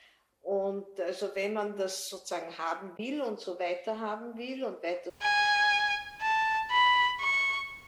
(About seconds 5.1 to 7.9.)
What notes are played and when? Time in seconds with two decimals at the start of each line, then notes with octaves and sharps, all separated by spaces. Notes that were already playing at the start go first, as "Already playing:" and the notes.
5.22 G#5
6.22 A5
6.71 B5
7.21 C#6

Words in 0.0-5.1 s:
Und also wenn man das sozusagen haben will und so weiter haben will und weiter